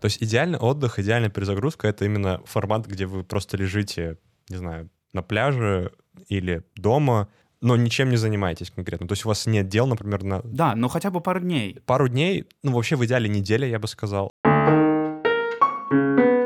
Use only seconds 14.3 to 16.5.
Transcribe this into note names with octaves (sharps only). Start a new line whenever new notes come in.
D2
D#3
A#4
C#6
C#3
B3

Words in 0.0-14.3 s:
то есть идеальный отдых, идеальная перезагрузка— это именно формат, где вы просто лежите, не знаю, на пляже или дома, но ничем не занимаетесь конкретно. То есть у вас нет дел, например, на... Да, но хотя бы пару дней. Пару дней, ну вообще в идеале неделя, я бы сказал.